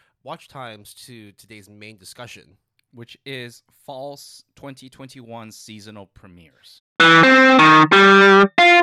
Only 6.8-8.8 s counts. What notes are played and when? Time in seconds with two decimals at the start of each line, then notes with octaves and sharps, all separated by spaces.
7.00 E3
7.23 C4
7.59 D#3
7.92 G3
8.59 F4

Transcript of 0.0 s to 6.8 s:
watch times to today's main discussion. Which is False 2021 seasonal premieres.